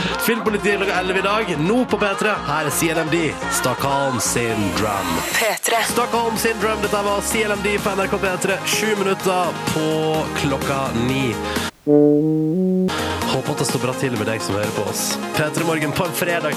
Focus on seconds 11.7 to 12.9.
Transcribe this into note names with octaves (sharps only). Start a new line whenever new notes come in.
D3
D#3
F#3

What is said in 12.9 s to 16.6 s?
Håper at det står bra til med deg som hører på oss. P3 Morgen på en fredag.